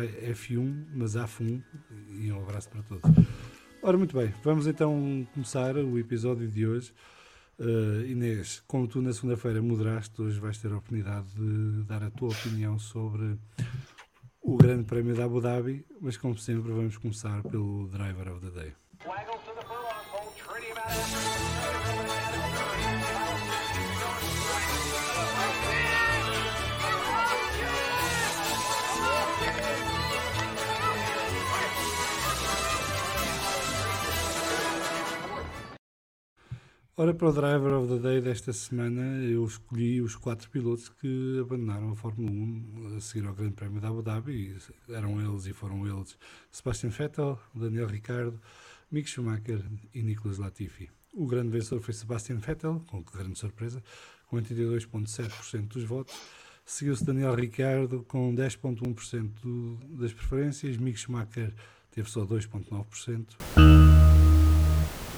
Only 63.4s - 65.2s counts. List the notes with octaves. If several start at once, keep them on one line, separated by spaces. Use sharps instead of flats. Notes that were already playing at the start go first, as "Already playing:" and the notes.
D#2 D#3